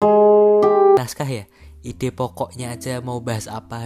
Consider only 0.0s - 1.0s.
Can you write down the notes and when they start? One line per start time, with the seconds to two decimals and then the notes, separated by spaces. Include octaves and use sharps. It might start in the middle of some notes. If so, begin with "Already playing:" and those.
0.02 G#3
0.62 G4